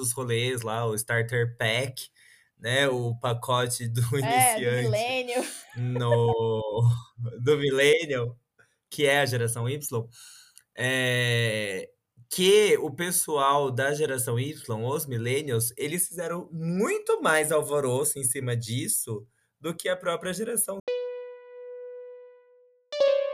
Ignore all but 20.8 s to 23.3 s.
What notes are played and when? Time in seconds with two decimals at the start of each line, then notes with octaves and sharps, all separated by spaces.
20.88 B4
22.92 D5
23.00 C#5
23.08 C5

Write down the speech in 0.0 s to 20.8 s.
os rolês lá, o starter pack, né, o pacote do É, do iniciante milênio. no do millennial, que é a geração Y, é, que o pessoal da geração Y, os millennials, eles fizeram muito mais alvoroço em cima disso do que a própria geração